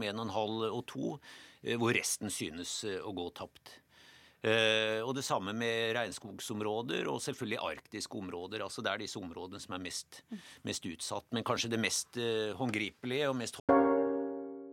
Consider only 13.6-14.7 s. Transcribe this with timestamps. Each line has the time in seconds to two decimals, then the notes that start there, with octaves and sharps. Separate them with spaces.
13.69 C#4 G4 A#4 C#5 F5 F#5